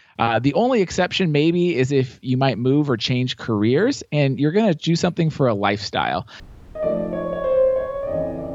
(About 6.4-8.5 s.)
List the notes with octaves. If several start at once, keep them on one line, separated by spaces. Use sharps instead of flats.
D#5
G#2 F3 A3 D5
C#5
C#5
C5
C#5
D5
F2 C#3 E3 D#5
D5